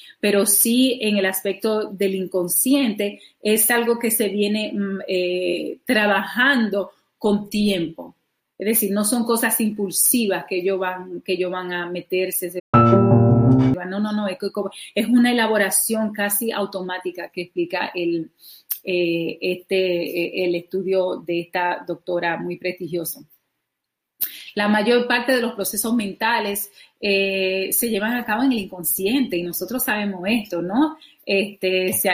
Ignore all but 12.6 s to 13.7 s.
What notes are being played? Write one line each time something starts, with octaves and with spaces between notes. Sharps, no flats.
A#2 E6
G3
A#2
C2
C3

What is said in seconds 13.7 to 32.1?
van, no, no, no, es, una elaboración casi automática que explica el, eh, este, eh, el estudio de esta doctora muy prestigiosa. La mayor parte de los procesos mentales eh, se llevan a cabo en el inconsciente y nosotros sabemos esto, ¿no? Este,